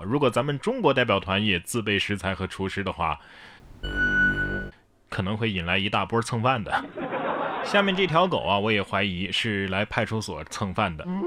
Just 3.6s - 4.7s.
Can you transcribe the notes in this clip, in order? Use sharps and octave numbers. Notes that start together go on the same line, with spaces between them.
G1 F#6